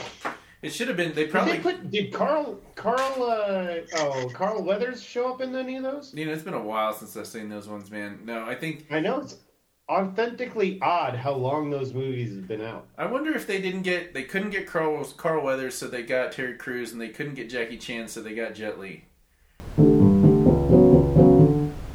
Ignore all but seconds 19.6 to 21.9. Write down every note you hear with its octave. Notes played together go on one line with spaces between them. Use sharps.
D3 A3 D4 G4
G2
D3 A3 D4 G4
C#2
C#3 F#3 B3
C#2
C#3 F#3 B3
D3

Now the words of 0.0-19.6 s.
It should have been. They Did probably. they put? Did Carl Carl uh, oh Carl Weathers show up in any of those? You know, it's been a while since I've seen those ones, man. No, I think I know it's authentically odd how long those movies have been out. I wonder if they didn't get they couldn't get Carl Carl Weathers, so they got Terry Crews, and they couldn't get Jackie Chan, so they got Jet Li.